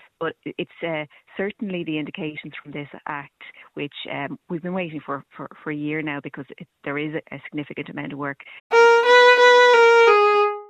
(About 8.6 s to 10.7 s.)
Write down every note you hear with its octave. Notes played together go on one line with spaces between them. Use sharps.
A#4
B4
B4
A#4
G#4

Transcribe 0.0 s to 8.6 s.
But it's uh, certainly the indications from this act, which um, we've been waiting for, for, for a year now because it, there is a, a significant amount of work